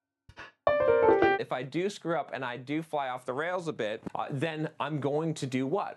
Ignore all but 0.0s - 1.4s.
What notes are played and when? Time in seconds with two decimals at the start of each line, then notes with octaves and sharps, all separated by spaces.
0.67 D5
0.80 C5
0.88 A#4
1.02 A4
1.09 G4
1.22 G4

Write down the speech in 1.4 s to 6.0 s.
if I do screw up and I do fly off the rails a bit, uh, then I'm going to do what?